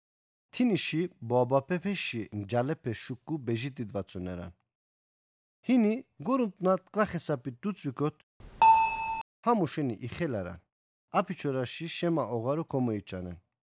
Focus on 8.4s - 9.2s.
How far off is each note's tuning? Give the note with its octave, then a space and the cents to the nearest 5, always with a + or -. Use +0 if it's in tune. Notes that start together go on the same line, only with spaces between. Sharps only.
A5 +30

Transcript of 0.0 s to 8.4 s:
თინიში ბაბაპეფეში ნჯალეფე შუკუ ბეჟიტიდვაცუნერან ჰინი გურუნტნატ კვახესაპი დუცვიკოთ